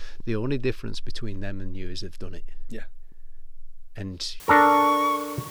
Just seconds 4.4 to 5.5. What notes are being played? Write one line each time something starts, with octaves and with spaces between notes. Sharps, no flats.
D4 A4 A#4 C#6